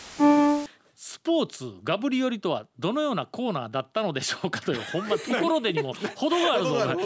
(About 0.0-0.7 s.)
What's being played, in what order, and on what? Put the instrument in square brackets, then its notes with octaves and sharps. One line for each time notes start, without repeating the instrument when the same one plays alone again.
[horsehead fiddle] D4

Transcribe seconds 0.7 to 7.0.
スポーツガブリ寄りとはどのようなコーナーだったのでしょうかというほんまところでにも程があるぞ